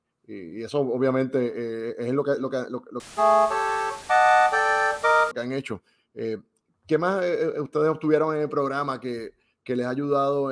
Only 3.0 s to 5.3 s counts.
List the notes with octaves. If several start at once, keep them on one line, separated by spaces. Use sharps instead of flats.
A3 G#4
G4 A4 C#5 A5
D#5 F#5 A5 D6
A4 D5 G5
A#4 D#5 D6